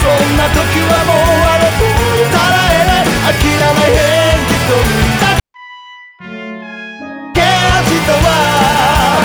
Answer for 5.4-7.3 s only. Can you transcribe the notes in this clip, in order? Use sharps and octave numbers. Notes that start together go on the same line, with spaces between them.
B5
F#3 A3 F4
G#5
C#4 D#4 D#5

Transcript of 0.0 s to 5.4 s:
らえない諦めへん一人